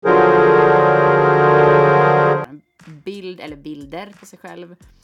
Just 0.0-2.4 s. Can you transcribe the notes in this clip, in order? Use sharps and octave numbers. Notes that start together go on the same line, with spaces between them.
D3 F3 F#3 G#4 A#4 C5